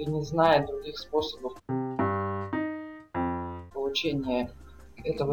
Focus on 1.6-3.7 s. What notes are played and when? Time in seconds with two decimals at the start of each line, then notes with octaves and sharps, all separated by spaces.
1.69 C3
1.99 G2
2.53 D#4
3.14 F2